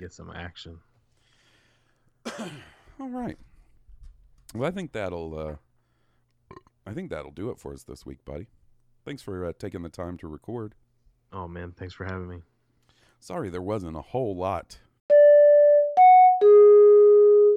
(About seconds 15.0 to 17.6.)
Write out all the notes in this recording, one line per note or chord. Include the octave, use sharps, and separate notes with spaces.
D5
F#5
G#4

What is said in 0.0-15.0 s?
gets some action. All right. Well, I think that'll uh I think that'll do it for us this week, buddy. Thanks for uh, taking the time to record. Oh man, thanks for having me. Sorry there wasn't a whole lot